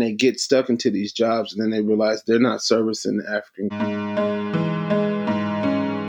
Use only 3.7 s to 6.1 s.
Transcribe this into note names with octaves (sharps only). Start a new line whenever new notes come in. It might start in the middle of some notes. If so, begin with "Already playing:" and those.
Already playing: G#2
G#2
G#3
E3
G#3
G#2
C#4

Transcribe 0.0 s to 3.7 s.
they get stuck into these jobs and then they realize they're not servicing the African